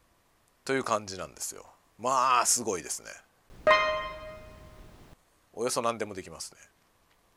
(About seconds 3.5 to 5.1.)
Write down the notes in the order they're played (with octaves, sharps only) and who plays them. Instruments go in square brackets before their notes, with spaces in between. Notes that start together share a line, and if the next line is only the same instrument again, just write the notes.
[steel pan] D#5 C6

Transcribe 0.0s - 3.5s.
という感じなんですよ。まあすごいですね。